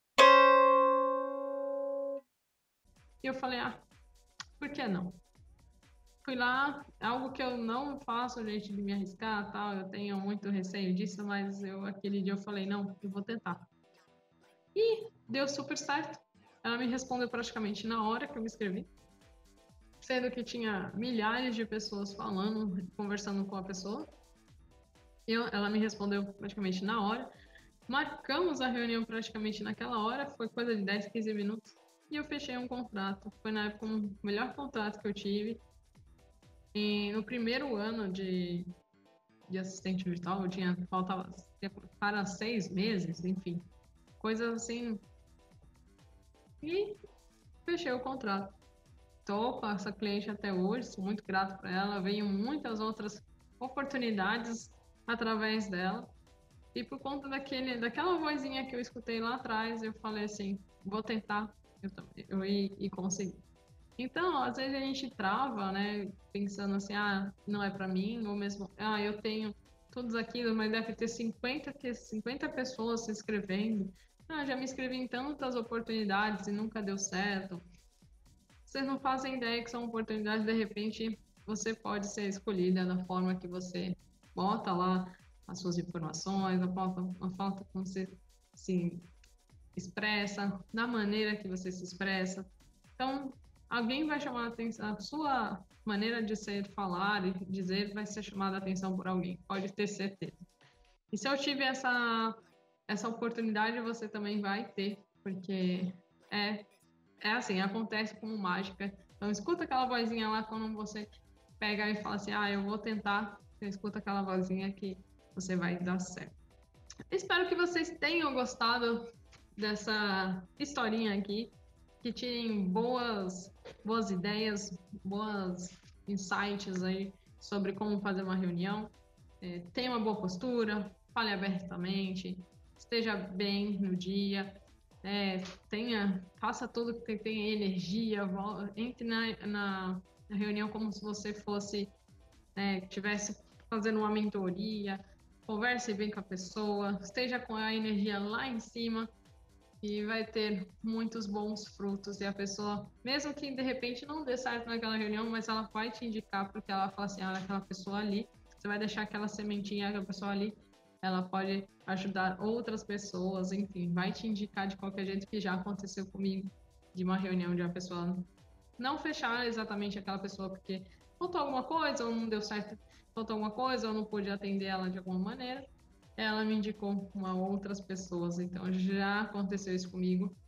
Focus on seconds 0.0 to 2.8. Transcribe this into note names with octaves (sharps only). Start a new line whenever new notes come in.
C#4 C5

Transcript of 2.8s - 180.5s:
E eu falei, ah, por que não? Fui lá, algo que eu não faço, gente, de me arriscar, tal, eu tenho muito receio disso, mas eu aquele dia eu falei, não, eu vou tentar. E deu super certo. Ela me respondeu praticamente na hora que eu me inscrevi, sendo que tinha milhares de pessoas falando, conversando com a pessoa. Eu, ela me respondeu praticamente na hora. Marcamos a reunião praticamente naquela hora, foi coisa de 10, 15 minutos e eu fechei um contrato. Foi na época o melhor contrato que eu tive. E no primeiro ano de, de assistente virtual, eu tinha faltava para seis meses, enfim, coisas assim. E fechei o contrato. Estou com essa cliente até hoje, sou muito grato para ela. Veio muitas outras oportunidades através dela. E por conta daquele, daquela vozinha que eu escutei lá atrás, eu falei assim: vou tentar, eu, eu e, e consegui. Então, às vezes a gente trava, né, pensando assim, ah, não é para mim, ou mesmo, ah, eu tenho todos aquilo, mas deve ter 50, 50 pessoas se inscrevendo. Ah, já me inscrevi em tantas oportunidades e nunca deu certo. Vocês não fazem ideia que são oportunidades, de repente você pode ser escolhida da forma que você bota lá as suas informações, a forma, a forma como você se expressa, da maneira que você se expressa. Então, alguém vai chamar a atenção, a sua maneira de ser, falar e dizer vai ser chamada a atenção por alguém, pode ter certeza. E se eu tive essa, essa oportunidade, você também vai ter, porque é, é assim, acontece como mágica. Então, escuta aquela vozinha lá quando você pega e fala assim: ah, eu vou tentar. Você escuta aquela vozinha que você vai dar certo. Espero que vocês tenham gostado dessa historinha aqui, que tirem boas, boas ideias, boas insights aí sobre como fazer uma reunião. É, tenha uma boa postura, fale abertamente, esteja bem no dia, é, tenha, faça tudo que tenha energia, entre na, na, reunião como se você fosse, é, tivesse fazendo uma mentoria, converse bem com a pessoa, esteja com a energia lá em cima e vai ter muitos bons frutos. E a pessoa, mesmo que de repente não dê certo naquela reunião, mas ela vai te indicar porque ela fala assim, ah, aquela pessoa ali, você vai deixar aquela sementinha, aquela pessoa ali, ela pode ajudar outras pessoas, enfim, vai te indicar de qualquer jeito que já aconteceu comigo, de uma reunião de uma pessoa não fechar exatamente aquela pessoa porque faltou alguma coisa, ou não deu certo, faltou alguma coisa, ou não pude atender ela de alguma maneira, ela me indicou uma outras pessoas. Então já aconteceu isso comigo